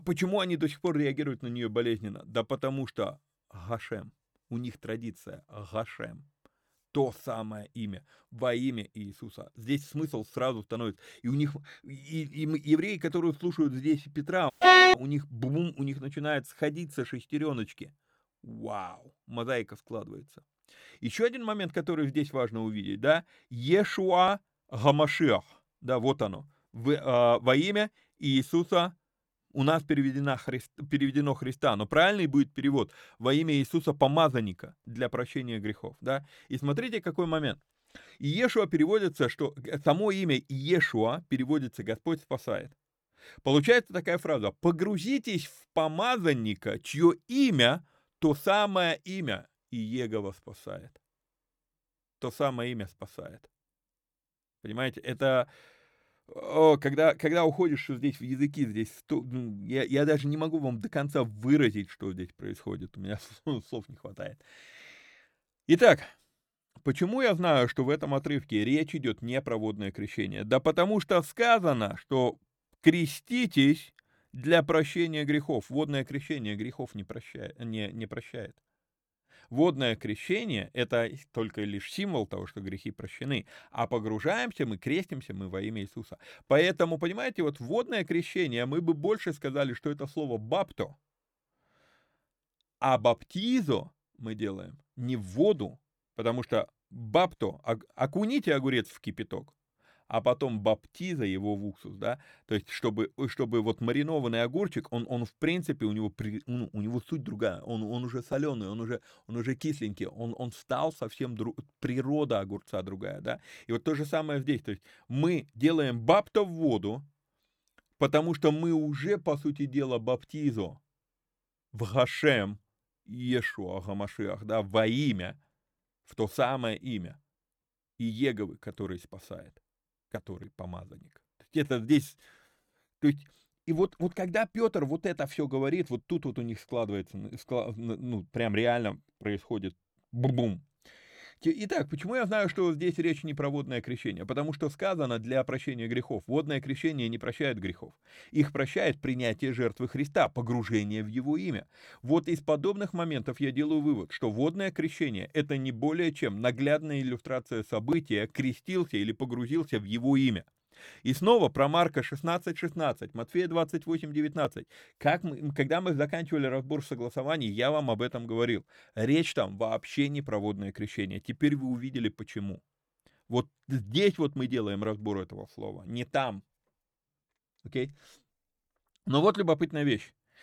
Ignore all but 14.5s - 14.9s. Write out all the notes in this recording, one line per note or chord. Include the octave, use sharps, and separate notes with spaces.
F#4